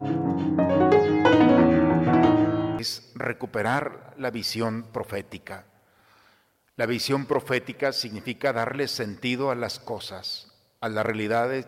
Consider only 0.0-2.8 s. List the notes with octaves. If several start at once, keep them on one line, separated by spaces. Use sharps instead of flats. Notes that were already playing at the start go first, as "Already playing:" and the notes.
Already playing: G#2 C#3
E3
F#2
D#3
F#2 D#5
C#5
D#3
F#4
G#2 G#4
D#3
A2 B4
D#4
E3 B3
C#4
E2
D#3
E2
B2
E4
A2 D#4
E3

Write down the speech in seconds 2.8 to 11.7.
es recuperar la visión profética la visión profética significa darle sentido a las cosas, a las realidades